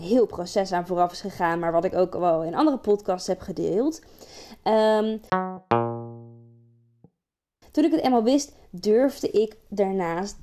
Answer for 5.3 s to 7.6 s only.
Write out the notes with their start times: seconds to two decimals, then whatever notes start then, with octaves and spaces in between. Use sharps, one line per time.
5.32 F#3
5.71 A#2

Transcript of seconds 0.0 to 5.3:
heel proces aan vooraf is gegaan, maar wat ik ook wel in andere podcasts heb gedeeld. Um,